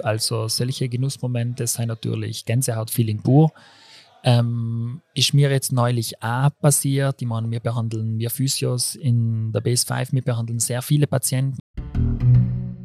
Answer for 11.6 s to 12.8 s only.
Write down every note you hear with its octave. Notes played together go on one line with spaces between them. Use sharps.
D3
D#1
B2
F#3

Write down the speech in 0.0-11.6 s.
Also solche Genussmomente sind natürlich Gänsehaut-Feeling pur. Ähm, ist mir jetzt neulich auch passiert. Ich meine, wir behandeln, wir Physios in der Base 5, wir behandeln sehr viele Patienten